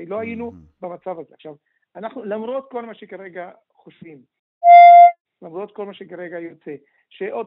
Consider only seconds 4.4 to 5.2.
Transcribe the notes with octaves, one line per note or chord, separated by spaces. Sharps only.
F5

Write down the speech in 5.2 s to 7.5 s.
למרות כל מה שכרגע יוצא, שעוד